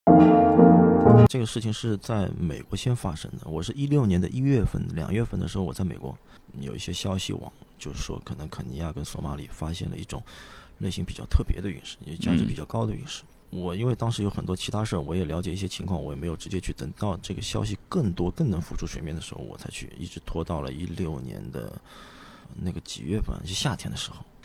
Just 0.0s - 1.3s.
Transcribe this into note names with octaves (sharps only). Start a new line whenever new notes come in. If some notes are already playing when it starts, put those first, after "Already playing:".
F2 D#3 A#3 F5
F2 D#3 A#3
A#2 G#3